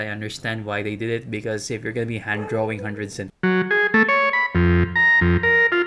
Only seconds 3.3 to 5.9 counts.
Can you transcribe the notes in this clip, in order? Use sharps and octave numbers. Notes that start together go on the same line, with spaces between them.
F#3
G#4
A3
C#5
B5
F2
A#5
F2
A#4
F4